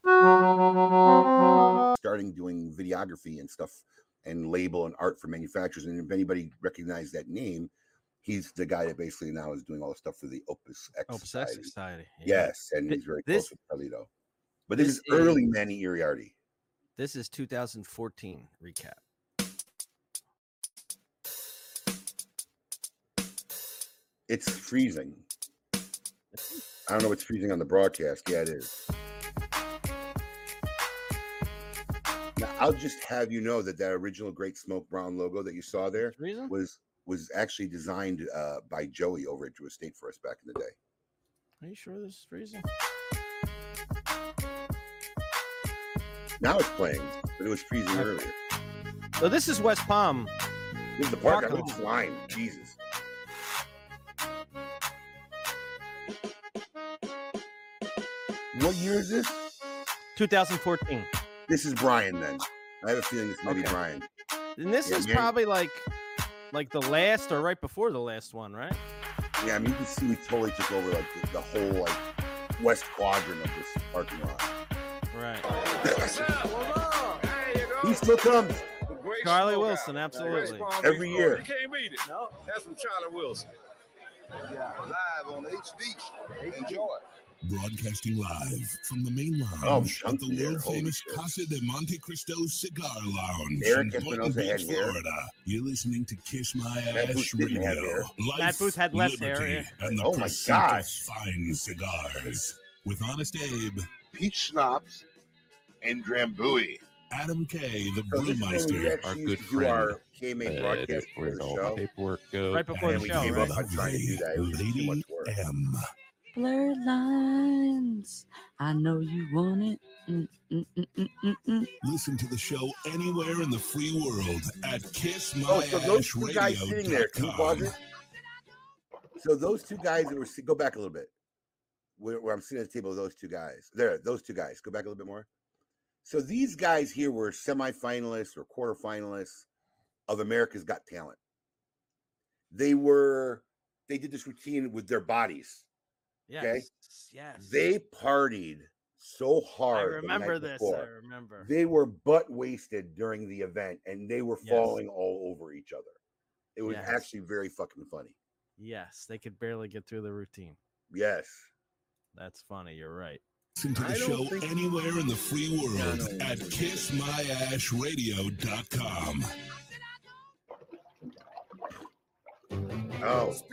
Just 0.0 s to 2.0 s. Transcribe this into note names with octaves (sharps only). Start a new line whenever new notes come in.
F#4
F#3
F#3
F#3
F#3
F#3
C4
C4
F#3
B3
B3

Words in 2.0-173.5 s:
starting doing videography and stuff and label and art for manufacturers. And if anybody recognized that name, he's the guy that basically now is doing all the stuff for the Opus X. Opus X Society. Society. yeah. Yes, and Th- he's very this- close with Toledo. But this, this is early is- Manny Iriarty. This is 2014 recap. It's freezing. I don't know what's freezing on the broadcast. Yeah, it is. I'll just have you know that that original Great Smoke Brown logo that you saw there Reason? was was actually designed uh, by Joey over at Drew Estate for us back in the day. Are you sure this is freezing? Now it's playing, but it was freezing earlier. So this is West Palm. This is the park. I Parking was flying. Jesus. What year is this? 2014. This is Brian. Then I have a feeling it's maybe Okay. Brian. And this Yeah, is man. probably like like the last or right before the last one, right? Yeah, I mean, you can see we totally took over like the, the whole like west quadrant of this parking lot. Right. He still comes Charlie Wilson, absolutely. every year. You can't beat it. No. That's from Charlie Wilson. Yeah, live on HD. Enjoy. Broadcasting live from the main lounge Oh, at the world famous shit. Casa de Monte Cristo Cigar Lounge Eric in Boynton Espinosa had Beach, hair. Florida. You're listening to Kiss My Matt Ash Booth didn't have hair. Radio. Life, Matt Booth had less hair, liberty, yeah. and the Oh my pursuit gosh. of fine cigars. With Honest Abe, Peach schnapps and Drambuie. Adam K, the So this is when we brewmeister, our good friend. our KMA Uh, broadcast for the show. paperwork goes. Right before And the we show, gave right? up on trying to do that. It was just too Lady much work. M. Blurred lines. I know you want it. Mm, mm, mm, mm, mm, mm. Listen to the show anywhere in the free world at Oh, so those two guys sitting there, can you pause kissmyashradio.com. it? So those two guys that were go back a little bit, where, where I'm sitting at the table those two guys. There, those two guys. Go back a little bit more. So these guys here were semifinalists or quarterfinalists of America's Got Talent. They were they did this routine with their bodies. Yes. Yes. They partied so hard. the remember this. before. I remember. They were butt wasted during the event, and they were Yes. falling all over each other. It was Yes. actually very fucking funny. Yes, they could barely get through the routine. Yes. That's funny. You're right. Listen to the show anywhere in the free world No, no, at no. kissmyashradio.com. Oh,